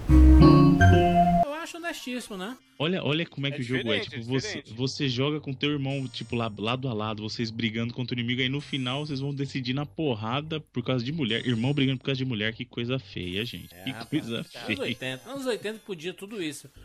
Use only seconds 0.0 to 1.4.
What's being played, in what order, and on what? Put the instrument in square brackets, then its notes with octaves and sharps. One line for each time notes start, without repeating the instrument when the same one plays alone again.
[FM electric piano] C2 C3 [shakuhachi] D#4
[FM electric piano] D3 F3 C#4
[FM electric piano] F#2 G6 [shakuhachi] F5
[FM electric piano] F3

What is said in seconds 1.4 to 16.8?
Eu acho honestíssimo, né? Olha, olha como é que É o jogo é. Tipo, é você, você joga com teu irmão, tipo, lá, lado a lado, vocês brigando contra o inimigo, aí no final vocês vão decidir na porrada por causa de mulher. Irmão brigando por causa de mulher, que coisa feia, gente. que rapaz, coisa Anos feia. 80, anos 80 podia tudo isso.